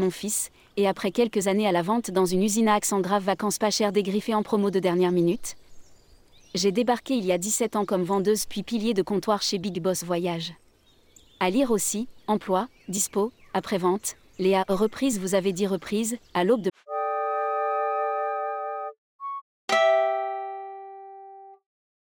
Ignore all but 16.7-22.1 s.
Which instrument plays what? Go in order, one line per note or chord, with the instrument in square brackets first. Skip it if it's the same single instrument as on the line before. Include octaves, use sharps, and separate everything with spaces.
[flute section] A4 D5 G5 D#6
C#6
[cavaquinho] G4 E5